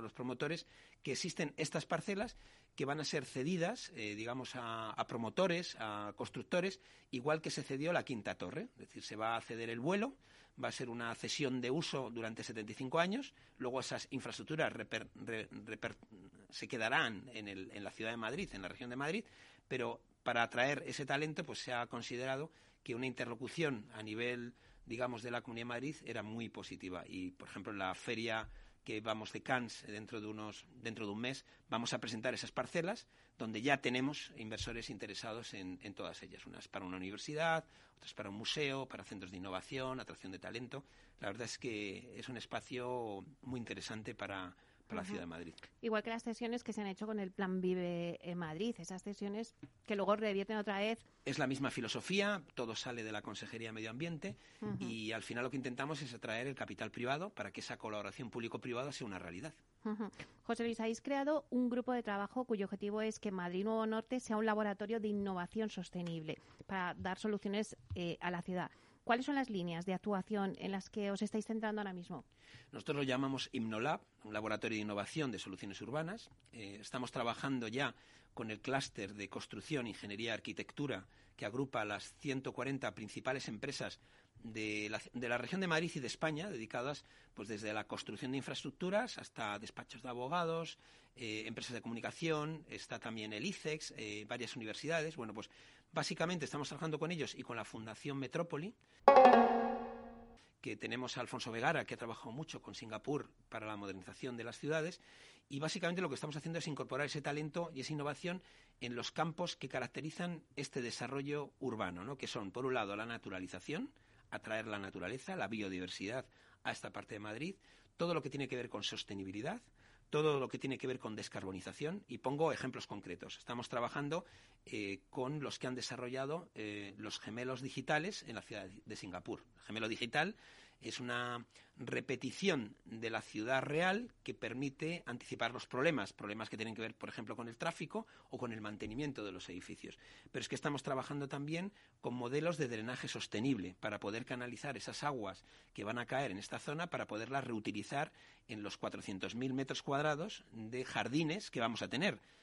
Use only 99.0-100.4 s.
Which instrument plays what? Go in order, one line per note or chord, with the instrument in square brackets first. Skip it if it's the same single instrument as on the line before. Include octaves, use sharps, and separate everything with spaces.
[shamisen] C#4
C4
B3
A#3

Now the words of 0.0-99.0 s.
a los promotores, que existen estas parcelas que van a ser cedidas, eh, digamos, a, promotores, a constructores, igual que se cedió la quinta torre. Es decir, se va a ceder el vuelo, va a ser una cesión de uso durante 75 años, luego esas infraestructuras se quedarán en, el, en la ciudad de Madrid, en la región de Madrid, pero para atraer ese talento, pues se ha considerado que una interlocución a nivel, digamos, de la Comunidad de Madrid era muy positiva. Y, por ejemplo, en la feria que vamos de Cannes dentro de unos dentro de un mes vamos a presentar esas parcelas donde ya tenemos inversores interesados en, en, todas ellas unas para una universidad otras para un museo para centros de innovación atracción de talento la verdad es que es un espacio muy interesante para la ciudad de Madrid. Igual que las sesiones que se han hecho con el Plan Vive en Madrid, esas sesiones que luego revierten otra vez. Es la misma filosofía, todo sale de la Consejería de Medio Ambiente y al final lo que intentamos es atraer el capital privado para que esa colaboración público-privada sea una realidad. José Luis, habéis creado un grupo de trabajo cuyo objetivo es que Madrid Nuevo Norte sea un laboratorio de innovación sostenible para dar soluciones eh, a la ciudad. ¿Cuáles son las líneas de actuación en las que os estáis centrando ahora mismo? Nosotros lo llamamos Himnolab, un laboratorio de innovación de soluciones urbanas. Eh, estamos trabajando ya con el clúster de construcción, ingeniería, arquitectura, que agrupa las 140 principales empresas de la, de la, región de Madrid y de España, dedicadas pues desde la construcción de infraestructuras hasta despachos de abogados, eh, empresas de comunicación, está también el ICEX, eh, varias universidades. Bueno, pues básicamente estamos trabajando con ellos y con la Fundación Metrópoli,